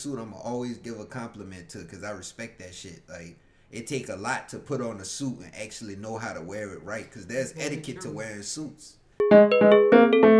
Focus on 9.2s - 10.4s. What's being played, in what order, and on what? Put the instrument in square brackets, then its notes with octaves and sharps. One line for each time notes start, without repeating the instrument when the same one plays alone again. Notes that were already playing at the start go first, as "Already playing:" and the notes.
Already playing: [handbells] G#4
[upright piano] G#3 [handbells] D#5
[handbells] B4
[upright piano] G#3
[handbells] G#4
[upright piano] A#3 [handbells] C4
[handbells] A4
[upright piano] A3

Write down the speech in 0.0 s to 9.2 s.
suit, I'ma always give a compliment to because I respect that shit. Like it take a lot to put on a suit and actually know how to wear it right because there's etiquette to wearing suits.